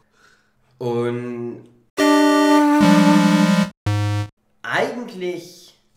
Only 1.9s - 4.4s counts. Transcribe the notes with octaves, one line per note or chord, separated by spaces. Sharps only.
D4 G4 D#5
F3 G3 G#3
G#2